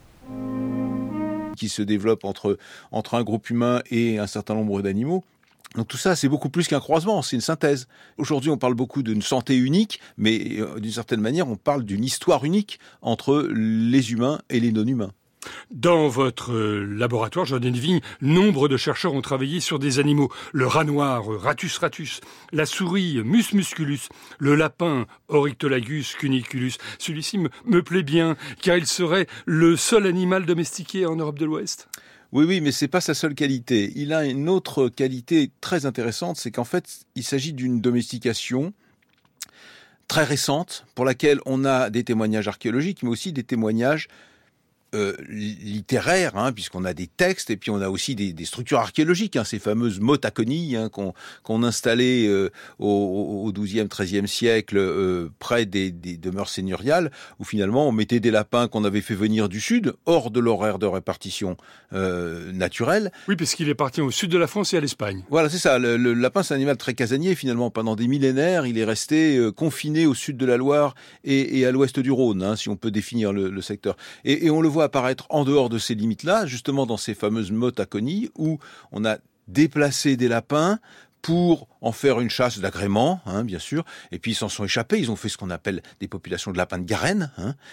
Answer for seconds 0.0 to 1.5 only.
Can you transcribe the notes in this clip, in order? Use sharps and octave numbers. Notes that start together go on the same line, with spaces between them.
A#2 G#3 C4
D#4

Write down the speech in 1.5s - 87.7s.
qui se développe entre entre un groupe humain et un certain nombre d'animaux. Donc tout ça, c'est beaucoup plus qu'un croisement, c'est une synthèse. Aujourd'hui, on parle beaucoup d'une santé unique, mais euh, d'une certaine manière, on parle d'une histoire unique entre les humains et les non-humains. Dans votre euh, laboratoire, Jordan Vigne, nombre de chercheurs ont travaillé sur des animaux. Le rat noir, euh, Ratus ratus, la souris, Mus musculus, le lapin, Oryctolagus cuniculus. Celui-ci me, me plaît bien, car il serait le seul animal domestiqué en Europe de l'Ouest. Oui, oui, mais c'est pas sa seule qualité. Il a une autre qualité très intéressante, c'est qu'en fait, il s'agit d'une domestication très récente pour laquelle on a des témoignages archéologiques, mais aussi des témoignages euh, littéraire, hein, puisqu'on a des textes et puis on a aussi des, des structures archéologiques, hein, ces fameuses motaconies hein, qu'on qu'on installait euh, au, au XIIe, XIIIe siècle euh, près des, des, demeures seigneuriales, où finalement on mettait des lapins qu'on avait fait venir du sud, hors de l'horaire de répartition euh, naturelle. Oui, puisqu'il est parti au sud de la France et à l'Espagne. Voilà, c'est ça. Le, le lapin, c'est un animal très casanier. Finalement, pendant des millénaires, il est resté euh, confiné au sud de la Loire et, et à l'ouest du Rhône, hein, si on peut définir le, le secteur. Et, et on le voit apparaître en dehors de ces limites-là, justement dans ces fameuses motaconies où on a déplacé des lapins pour en faire une chasse d'agrément, hein, bien sûr. Et puis ils s'en sont échappés. Ils ont fait ce qu'on appelle des populations de lapins de Garenne. Hein.